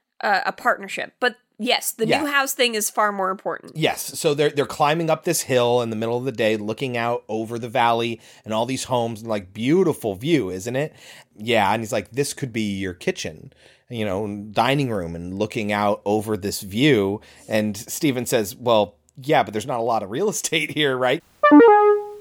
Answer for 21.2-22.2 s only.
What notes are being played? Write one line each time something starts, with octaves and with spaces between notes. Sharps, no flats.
D5
D4
A#4
G#4